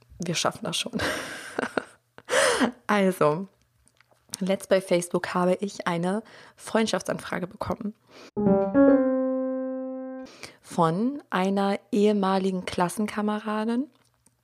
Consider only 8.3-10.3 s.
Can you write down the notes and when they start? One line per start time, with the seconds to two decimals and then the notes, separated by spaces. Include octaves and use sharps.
8.37 G#3
8.46 G3
8.74 C#4
8.88 C4